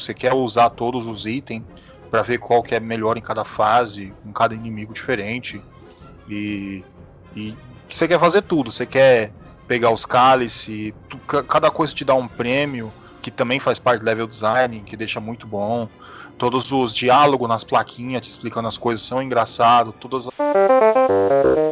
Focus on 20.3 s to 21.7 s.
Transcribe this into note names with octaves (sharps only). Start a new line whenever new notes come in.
D4
G3
C4
A3
C4
G2
C#3
C2
D#3